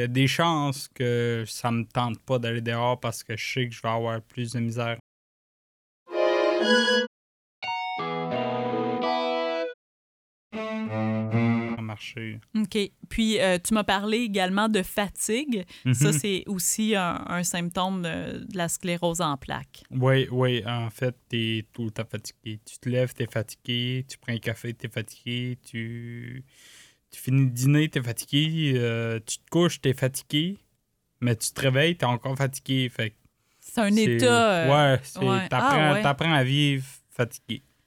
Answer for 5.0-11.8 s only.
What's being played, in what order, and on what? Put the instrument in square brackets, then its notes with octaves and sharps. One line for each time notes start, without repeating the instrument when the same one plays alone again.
[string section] E4 F4 G#4 C5 D5 D#5
A3 A#3 B4 F#6 G#6
[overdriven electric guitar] F#5 [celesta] A#5 F7
[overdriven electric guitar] E3 [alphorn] B3 [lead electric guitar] G#4 [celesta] D6
[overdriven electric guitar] B2 [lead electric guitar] G3 A#3 [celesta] D#5 E5 F7
[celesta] E4 A4
[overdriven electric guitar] E4 [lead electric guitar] B4 [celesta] F#5 A5 D6
[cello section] A3
A2
A#2